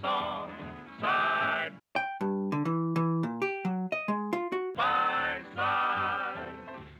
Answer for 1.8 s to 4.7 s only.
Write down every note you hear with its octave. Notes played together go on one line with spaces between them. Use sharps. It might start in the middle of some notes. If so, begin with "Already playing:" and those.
G5
G2
D3
E3
E3
A#2
G4
F#3
D#5
G#3
F4
F#4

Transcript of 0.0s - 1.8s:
song, side